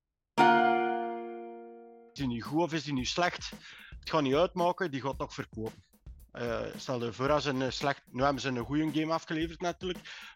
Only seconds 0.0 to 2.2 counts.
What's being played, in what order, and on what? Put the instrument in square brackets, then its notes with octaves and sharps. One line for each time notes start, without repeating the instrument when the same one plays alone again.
[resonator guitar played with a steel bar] A#3 F4 F#5